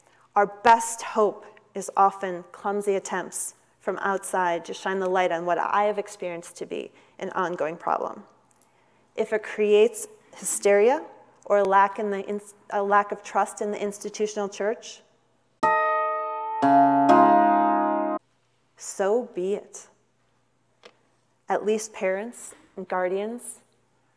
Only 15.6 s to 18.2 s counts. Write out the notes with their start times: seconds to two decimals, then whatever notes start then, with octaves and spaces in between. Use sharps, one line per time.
15.63 A4 D#5
16.62 C#3
17.09 G#3 D#4 F4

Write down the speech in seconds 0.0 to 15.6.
our best hope is often clumsy attempts from outside to shine the light on what I have experienced to be an ongoing problem. If it creates hysteria, or a lack, in the, a lack of trust in the institutional church,